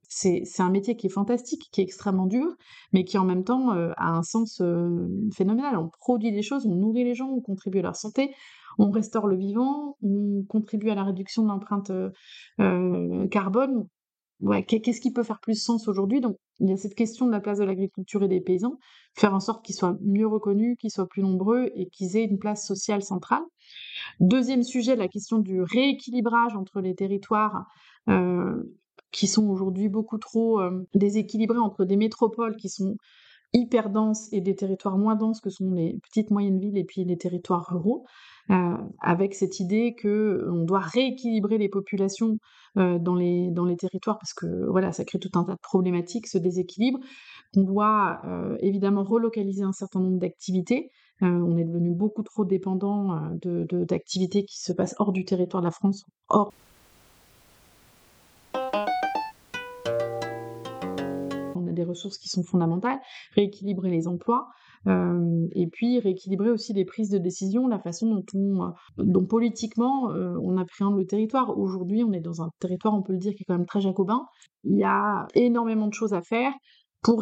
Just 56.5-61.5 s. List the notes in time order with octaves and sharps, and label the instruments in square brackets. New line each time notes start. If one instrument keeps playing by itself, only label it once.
[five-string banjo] C4
G#3
F#5
G5
A5
[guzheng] B4
A#2
G4
E4
C4
F#2
C#3
C#4